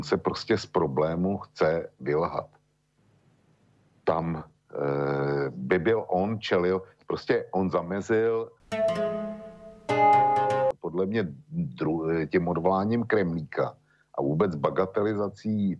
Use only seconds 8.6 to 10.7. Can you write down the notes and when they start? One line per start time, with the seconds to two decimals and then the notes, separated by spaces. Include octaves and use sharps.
8.72 A3
8.88 F3
8.95 G#3
9.89 B2 G#3 D4 G#4
10.13 C3
10.36 C3
10.50 C3